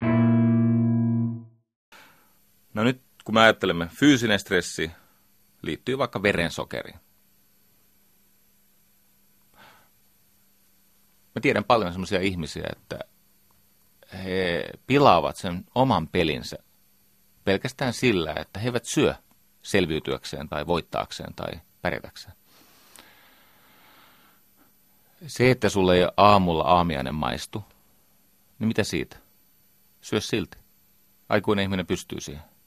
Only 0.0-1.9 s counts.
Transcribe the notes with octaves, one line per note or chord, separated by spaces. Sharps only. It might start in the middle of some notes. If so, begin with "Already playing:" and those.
A#2 E4